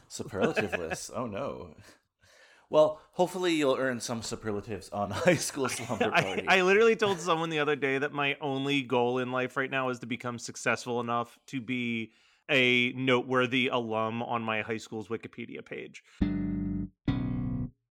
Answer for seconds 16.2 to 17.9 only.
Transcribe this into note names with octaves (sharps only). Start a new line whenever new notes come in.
G1 F#3 G#3 D4
D1 B1 B2 C#4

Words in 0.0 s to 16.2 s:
Superlative list. Oh no. Well, hopefully you'll earn some superlatives on High School Slumber I, Party. I literally told someone the other day that my only goal in life right now is to become successful enough to be a noteworthy alum on my high school's Wikipedia page.